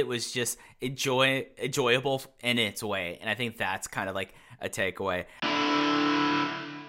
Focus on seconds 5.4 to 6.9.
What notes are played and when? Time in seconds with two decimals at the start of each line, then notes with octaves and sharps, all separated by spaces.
5.43 D3 E4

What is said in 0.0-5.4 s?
it was just enjoy enjoyable in its way, and I think that's kind of like a takeaway.